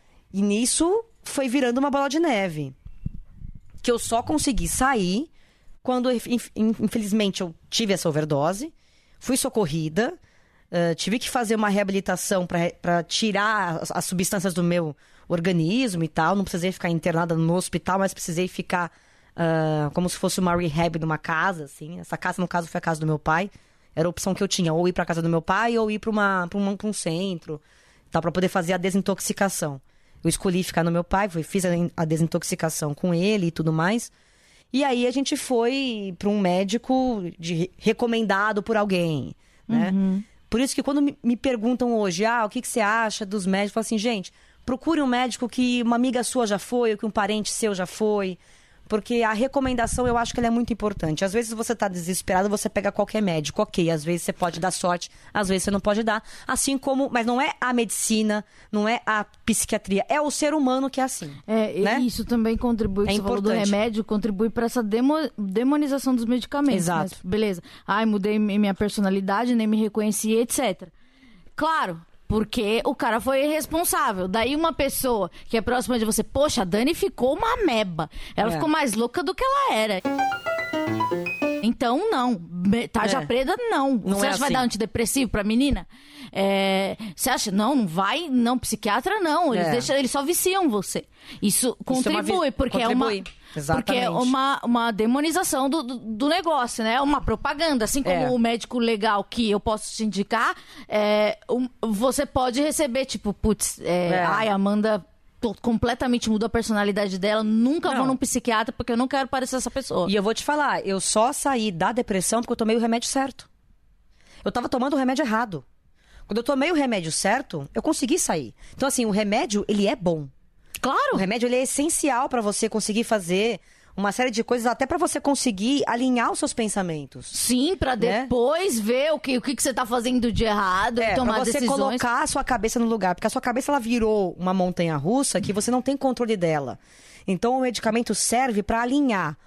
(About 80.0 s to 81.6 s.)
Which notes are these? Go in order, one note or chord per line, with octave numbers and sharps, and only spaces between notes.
C#4
G5
F6
E5
B6
D#4
A2
B5
F3
D#7
D4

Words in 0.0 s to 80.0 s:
E nisso foi virando uma bola de neve que eu só consegui sair quando, inf- infelizmente, eu tive essa overdose, fui socorrida, eh, tive que fazer uma reabilitação para tirar as, as substâncias do meu organismo e tal. Não precisei ficar internada no hospital, mas precisei ficar ah, como se fosse uma rehab numa casa, assim. Essa casa, no caso, foi a casa do meu pai. Era a opção que eu tinha, ou ir pra casa do meu pai, ou ir pra, uma, pra, um centro, tá, pra poder fazer a desintoxicação. Eu escolhi ficar no meu pai, fui, fiz a, a desintoxicação com ele e tudo mais. E aí a gente foi pra um médico de, recomendado por alguém, né? Por isso que quando me, perguntam hoje, ah, o que, que você acha dos médicos? Eu falo assim, gente, procure um médico que uma amiga sua já foi, ou que um parente seu já foi. Porque a recomendação eu acho que ela é muito importante. Às vezes você tá desesperado, você pega qualquer médico, ok. Às vezes você pode dar sorte, às vezes você não pode dar. Assim como. Mas não é a medicina, não é a psiquiatria, é o ser humano que é assim. É, e né? isso também contribui, É você falou do importante. remédio, contribui para essa demo- demonização dos medicamentos. Exato. Mas, beleza. Ai, mudei mi- minha personalidade, nem me reconheci, etc. Claro, porque o cara foi irresponsável. Daí uma pessoa que é próxima de você, poxa, a Dani ficou uma meba. Ela É. ficou mais louca do que ela era.